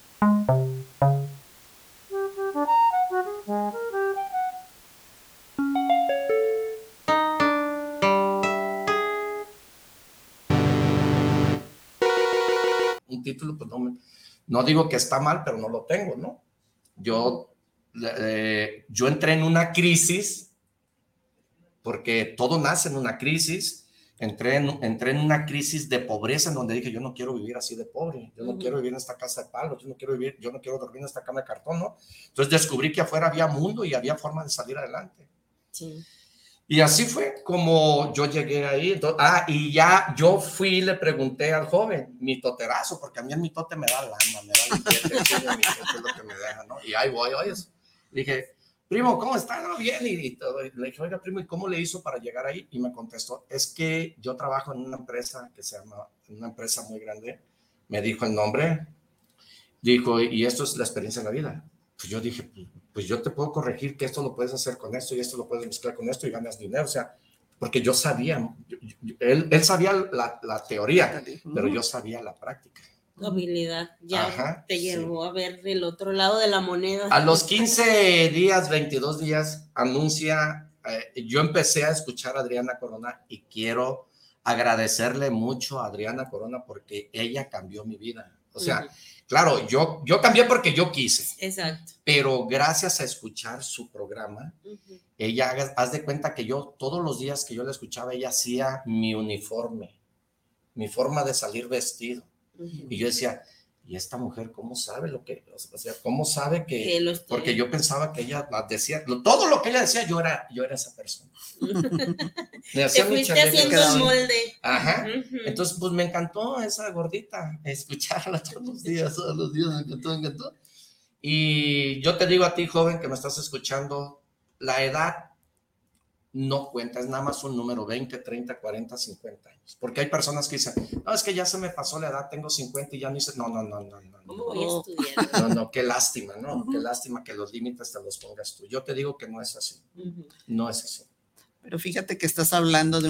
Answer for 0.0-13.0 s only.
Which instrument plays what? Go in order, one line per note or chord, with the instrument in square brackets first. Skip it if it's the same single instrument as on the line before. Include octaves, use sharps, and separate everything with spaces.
[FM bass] G#3
C3
C#3
[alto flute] G4
G4
D4
A#5
F#5
F#4
G#4
G#3
A#4
G4
G5
F#5
[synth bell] C#4
F#5
F5
C#5
A4
[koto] D#4
D4
G3
E5
G#4
[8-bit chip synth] G2 B2 D3
F#4 A#4 B4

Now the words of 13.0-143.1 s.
un título pues no no digo que está mal, pero no lo tengo, ¿no? Yo, eh, yo entré en una crisis porque todo nace en una crisis entré en, entré en una crisis de pobreza en donde dije, yo no quiero vivir así de pobre, yo no quiero vivir en esta casa de palos, yo no quiero vivir, yo no quiero dormir en esta cama de cartón, ¿no? Entonces descubrí que afuera había mundo y había forma de salir adelante. Sí. Y así fue como yo llegué ahí. ah, y ya yo fui y le pregunté al joven, mi toterazo, porque a mí el mi tote me da lana, me da el es lo que me deja, ¿no? Y ahí voy, oye, dije, primo, ¿cómo está? No, bien, y, todo. le dije, oiga, primo, ¿y cómo le hizo para llegar ahí? Y me contestó, es que yo trabajo en una empresa que se llama, una empresa muy grande, me dijo el nombre, dijo, y esto es la experiencia de la vida. Pues yo dije, pues, pues yo te puedo corregir que esto lo puedes hacer con esto y esto lo puedes mezclar con esto y ganas dinero, o sea, porque yo sabía, él, él, sabía la, la teoría, pero yo sabía la práctica habilidad ya te llevó a ver del otro lado de la moneda. A los 15 días, 22 días, anuncia, eh, yo empecé a escuchar a Adriana Corona y quiero agradecerle mucho a Adriana Corona porque ella cambió mi vida. O sea, claro, yo, yo cambié porque yo quise. Exacto. Pero gracias a escuchar su programa, ella, haz de cuenta que yo todos los días que yo la escuchaba, ella hacía mi uniforme, mi forma de salir vestido y yo decía, ¿y esta mujer cómo sabe lo que, o sea, cómo sabe que, porque yo pensaba que ella decía, todo lo que ella decía, yo era, yo era esa persona. me hacía Te fuiste haciendo el molde. Ajá. Entonces, pues me encantó esa gordita, escucharla todos los días, todos los días, me encantó, me encantó. Y yo te digo a ti, joven, que me estás escuchando, la edad no cuenta, es nada más un número 20, 30, 40, 50 años. Porque hay personas que dicen, no, es que ya se me pasó la edad, tengo 50 y ya no hice, no, no, no, no, no. ¿Cómo voy a estudiar? No, no, qué lástima, ¿no? Qué lástima que los límites te los pongas tú. Yo te digo que no es así, no es así. Pero fíjate que estás hablando de